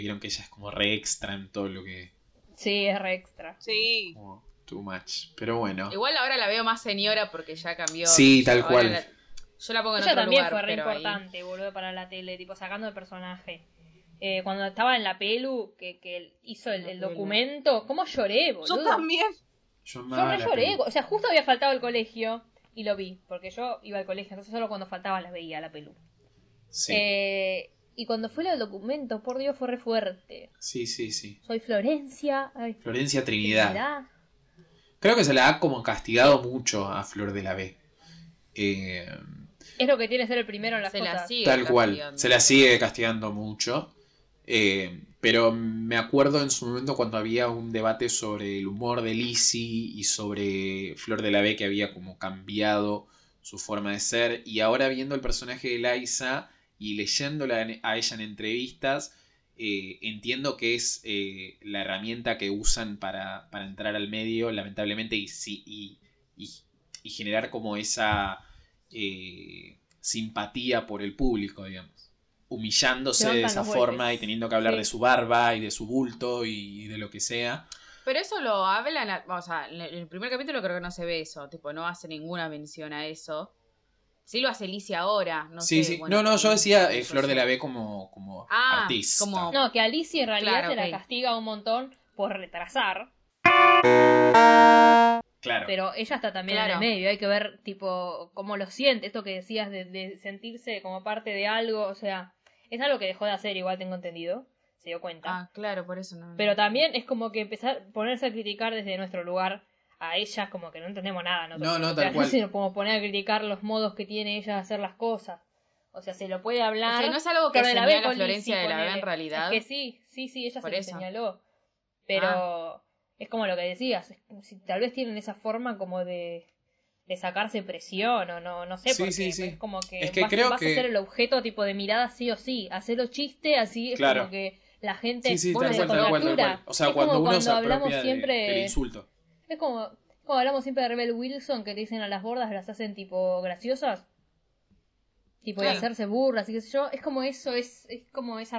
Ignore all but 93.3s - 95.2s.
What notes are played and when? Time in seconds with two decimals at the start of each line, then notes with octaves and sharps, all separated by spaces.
93.46 F4 F#4 D5
93.84 B2 D#4
94.34 A#3 D#4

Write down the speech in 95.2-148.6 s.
Claro. Pero ella está también Claro. en el medio, hay que ver tipo cómo lo siente, esto que decías de, de sentirse como parte de algo, o sea, es algo que dejó de hacer, igual tengo entendido, se dio cuenta. Ah, claro, por eso no. Pero también es como que empezar, ponerse a criticar desde nuestro lugar a ellas, como que no entendemos nada. nosotros. No, no, O sea, tal cual. sino como poner a criticar los modos que tiene ella de hacer las cosas. O sea, se lo puede hablar. O sea, no es algo que la señala con Florencia de la B en realidad. Es que sí, sí, sí, ella Por se lo eso. Ah. señaló. Pero es como lo que decías, si tal vez tienen esa forma como de, de sacarse presión o no, no sé Sí, por qué, sí, sí. pero es como que, Es que vas, creo vas que- a ser el objeto tipo de mirada sí o sí, hacerlo chiste así es Claro. como que la gente Sí, sí, se tal tal tal cual. O sea, Es cuando uno se hablamos apropia de- siempre del insulto. es como, como hablamos siempre de Rebel Wilson que te dicen a las gordas las hacen tipo graciosas tipo de hacerse burlas y qué sé yo es como eso es, es como esa